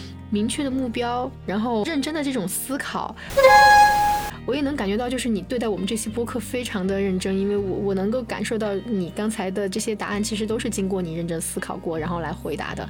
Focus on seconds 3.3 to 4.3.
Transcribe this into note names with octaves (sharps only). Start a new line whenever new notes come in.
C#5
C5
G#5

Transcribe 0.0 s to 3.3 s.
明确的目标，然后认真的这种思考，